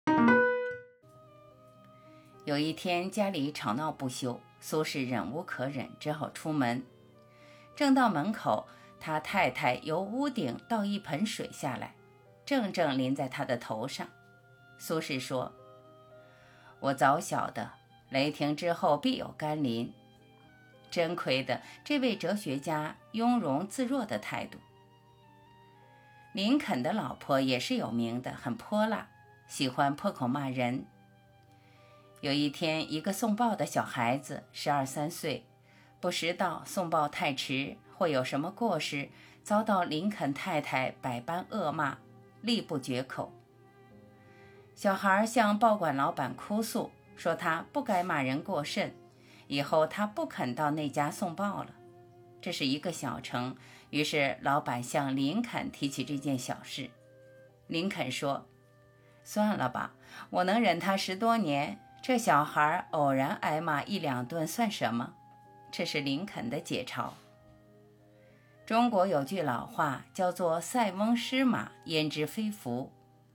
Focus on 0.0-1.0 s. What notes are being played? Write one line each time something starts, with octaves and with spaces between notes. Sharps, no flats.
D#4
A#3
B4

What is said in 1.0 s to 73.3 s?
有一天家里吵闹不休，苏轼忍无可忍，只好出门。正到门口，他太太由屋顶倒一盆水下来。正正淋在他的头上，苏轼说：“我早晓得雷霆之后必有甘霖，真亏得这位哲学家雍容自若的态度。”林肯的老婆也是有名的，很泼辣，喜欢破口骂人。有一天，一个送报的小孩子，十二三岁，不识到送报太迟，或有什么过失，遭到林肯太太百般恶骂。力不绝口。小孩向报馆老板哭诉，说他不该骂人过甚，以后他不肯到那家送报了。这是一个小城，于是老板向林肯提起这件小事。林肯说：“算了吧，我能忍他十多年。这小孩偶然挨骂一两顿算什么？”这是林肯的解嘲。中国有句老话叫做“塞翁失马，焉知非福”。